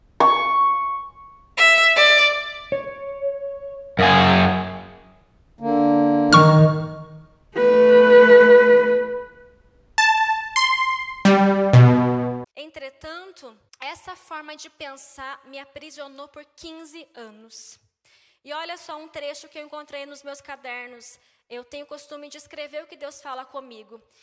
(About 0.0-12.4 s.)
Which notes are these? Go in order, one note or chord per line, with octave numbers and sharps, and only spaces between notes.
C#6
E5
D5
C#5
F#2 G#4 A#4 F5 F#5
D3 A#3
D#3 C#6 F6
A3 B4
A5
C6
G3
B2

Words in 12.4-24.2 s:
Entretanto, essa forma de pensar me aprisionou por 15 anos. E olha só um trecho que eu encontrei nos meus cadernos. Eu tenho costume de escrever o que Deus fala comigo.